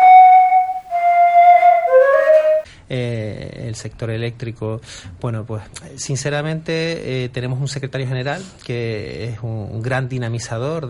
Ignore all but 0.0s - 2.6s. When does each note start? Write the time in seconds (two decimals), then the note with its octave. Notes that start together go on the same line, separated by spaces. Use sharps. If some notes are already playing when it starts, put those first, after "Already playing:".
Already playing: F#5
0.91 F5
1.86 C5
1.99 C#5
2.13 D#5
2.33 D#5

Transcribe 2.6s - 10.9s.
eh, el sector eléctrico. Bueno, pues sinceramente eh, tenemos un secretario general que es un, un gran dinamizador